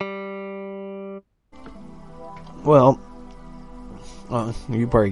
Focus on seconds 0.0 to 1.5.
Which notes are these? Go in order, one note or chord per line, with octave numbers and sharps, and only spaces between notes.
G3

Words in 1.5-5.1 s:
Well, uh, you probably